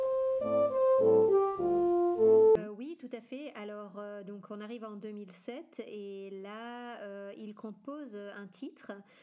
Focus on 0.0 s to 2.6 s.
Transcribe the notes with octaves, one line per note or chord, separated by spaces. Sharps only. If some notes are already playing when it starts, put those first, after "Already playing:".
Already playing: C5
A2 A3 C4 D5
C5
A2 G3 C4 A4
G4
D2 D3 G3 F4
A2 A3 C4 A4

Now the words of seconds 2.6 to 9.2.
Euh, oui, tout à fait. Alors, euh, donc, on arrive en 2007 et là, euh, il compose un titre.